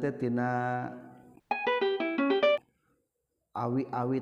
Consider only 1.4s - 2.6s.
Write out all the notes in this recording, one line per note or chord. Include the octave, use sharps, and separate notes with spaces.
G#5
B4
G4
E4
C#4
G4
D5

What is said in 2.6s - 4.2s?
awi-awi